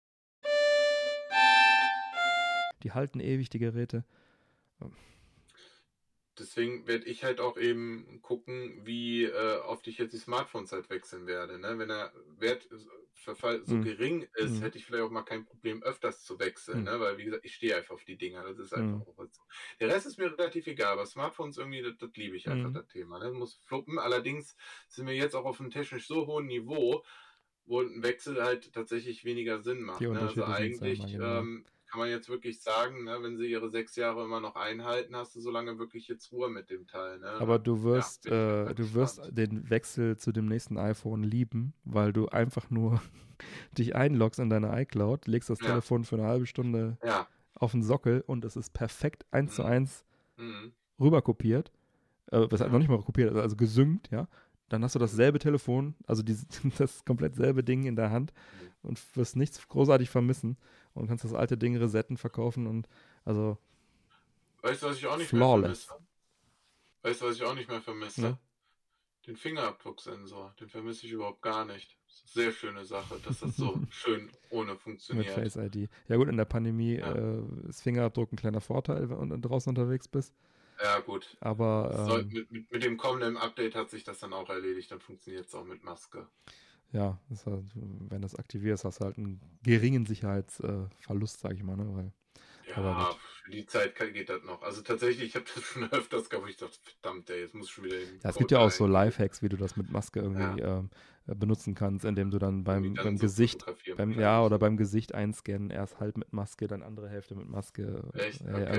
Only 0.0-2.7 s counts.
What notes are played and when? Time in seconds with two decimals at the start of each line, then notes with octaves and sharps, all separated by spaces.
0.46 D5
1.32 G5 A5
2.15 F5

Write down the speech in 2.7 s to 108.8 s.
Die halten ewig, die Geräte. Deswegen werde ich halt auch eben gucken, wie äh, oft ich jetzt die Smartphones halt wechseln werde. Ne? Wenn der Wertverfall so Mhm. gering ist, Mhm. hätte ich vielleicht auch mal kein Problem, öfters zu wechseln. Mhm. Ne? Weil, wie gesagt, ich stehe einfach auf die Dinger. Das ist einfach Mhm. auch so. Der Rest ist mir relativ egal, aber Smartphones irgendwie, das, das liebe ich einfach, Mhm. das Thema. Ne? Muss fluppen. Allerdings sind wir jetzt auch auf einem technisch so hohen Niveau, wo ein Wechsel halt tatsächlich weniger Sinn macht. Ne? Also eigentlich genau. ähm, kann man jetzt wirklich sagen, ne, wenn sie ihre sechs Jahre immer noch einhalten, hast du so lange wirklich jetzt Ruhe mit dem Teil. Ne? Aber du wirst, Ja, äh, halt du wirst den Wechsel zu dem nächsten iPhone lieben, weil du einfach nur dich einloggst in deine iCloud, legst das Ja. Telefon für eine halbe Stunde Ja. auf den Sockel und es ist perfekt eins zu Mhm. eins Mhm. rüber kopiert. Äh, was Ja. noch nicht mal kopiert, also gesynkt, ja. Dann hast du dasselbe Telefon, also die, das komplett selbe Ding in der Hand und wirst nichts großartig vermissen und kannst das alte Ding resetten, verkaufen und also Weißt du, was ich auch nicht Flawless. mehr vermisse? Weißt du, was ich auch nicht mehr vermisse? Ne? Den Fingerabdrucksensor. Den vermisse ich überhaupt gar nicht. Sehr schöne Sache, dass das so schön ohne mit funktioniert. Face ID. Ja gut, in der Pandemie Ja. äh, ist Fingerabdruck ein kleiner Vorteil, wenn du draußen unterwegs bist. Ja, gut. Aber Soll, ähm, mit, mit, mit dem kommenden Update hat sich das dann auch erledigt. Dann funktioniert es auch mit Maske. ja, ist halt, wenn du das aktivierst, hast du halt einen geringen Sicherheitsverlust, äh, Verlust, sag ich mal. Ne? Weil, Ja, für die Zeit geht das noch. Also tatsächlich, ich habe das schon öfters gehabt, wo ich dachte, verdammt, ey, jetzt muss ich schon wieder den ja, es gibt ja auch so Lifehacks, wie du das mit Maske irgendwie ähm, äh, benutzen kannst, indem du dann beim, dann beim so Gesicht Beim, ja, oder beim Gesicht einscannen, erst halb mit Maske, dann andere Hälfte mit Maske. Echt? Ja, ja, Okay.